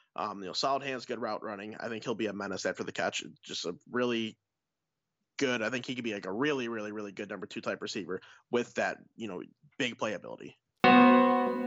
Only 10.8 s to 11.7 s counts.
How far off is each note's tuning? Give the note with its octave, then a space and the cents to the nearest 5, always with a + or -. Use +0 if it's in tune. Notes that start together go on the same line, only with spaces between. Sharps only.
B3 +0 F#4 +0 C5 +15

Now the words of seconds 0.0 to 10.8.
Um, you know, solid hands, good route running. I think he'll be a menace after the catch. Just a really good. I think he could be like a really, really, really good number two type receiver with that, you know, big playability.